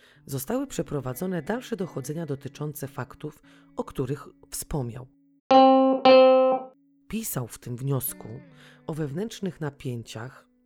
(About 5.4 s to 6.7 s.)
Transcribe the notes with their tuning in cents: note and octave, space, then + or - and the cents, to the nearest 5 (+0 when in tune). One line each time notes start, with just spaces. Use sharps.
C4 +20
C4 -10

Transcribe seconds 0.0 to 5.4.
zostały przeprowadzone dalsze dochodzenia dotyczące faktów, o których wspomniał.